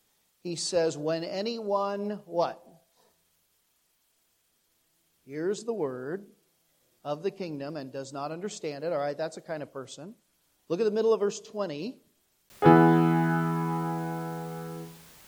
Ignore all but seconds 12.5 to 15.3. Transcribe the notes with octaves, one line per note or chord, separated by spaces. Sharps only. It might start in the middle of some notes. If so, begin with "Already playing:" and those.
E3 B3 G#4